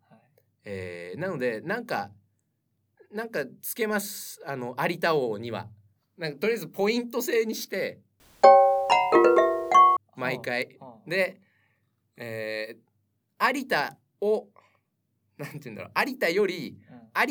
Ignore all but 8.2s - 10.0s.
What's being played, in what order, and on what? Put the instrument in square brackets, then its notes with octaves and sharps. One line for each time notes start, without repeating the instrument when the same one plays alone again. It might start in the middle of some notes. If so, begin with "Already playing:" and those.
[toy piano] G4 C#5 G5
F#5 A#5 B5
F4 G4 A#4
B4
G4 E5
F#5 C#6